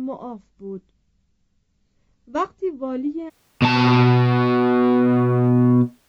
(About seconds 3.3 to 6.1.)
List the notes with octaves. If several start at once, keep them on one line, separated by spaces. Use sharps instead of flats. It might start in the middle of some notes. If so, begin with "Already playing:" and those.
B2 A5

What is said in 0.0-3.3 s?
معاف بود. وقتی والی